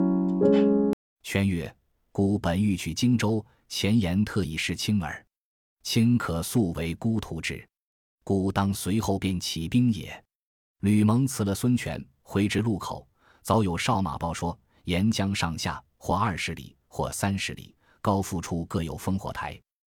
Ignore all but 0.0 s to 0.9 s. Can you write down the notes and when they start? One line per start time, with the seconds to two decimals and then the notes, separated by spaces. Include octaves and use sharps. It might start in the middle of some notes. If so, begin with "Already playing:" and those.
Already playing: F#3 C#4 E4
0.41 G#3 C#4 G#4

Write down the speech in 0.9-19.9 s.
权曰：“孤本欲取荆州，前言特以示卿耳。卿可速为孤图之，孤当随后便起兵也。”吕蒙辞了孙权，回至路口，早有哨马报说，沿江上下。或二十里，或三十里，高阜处各有烽火台。